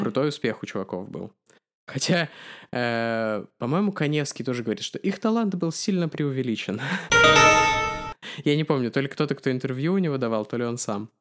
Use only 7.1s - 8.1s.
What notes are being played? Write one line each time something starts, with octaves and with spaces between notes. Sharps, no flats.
A#4
D#4
A4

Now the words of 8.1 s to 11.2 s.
Я не помню, то ли кто-то, кто интервью у него давал, то ли он сам.